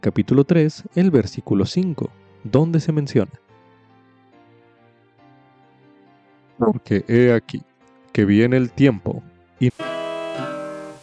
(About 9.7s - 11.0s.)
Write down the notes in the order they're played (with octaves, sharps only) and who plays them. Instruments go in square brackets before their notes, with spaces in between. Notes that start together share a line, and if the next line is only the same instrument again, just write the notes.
[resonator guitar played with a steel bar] E3 G#3 C4 [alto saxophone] E4
[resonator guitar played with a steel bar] C3 D#3 G3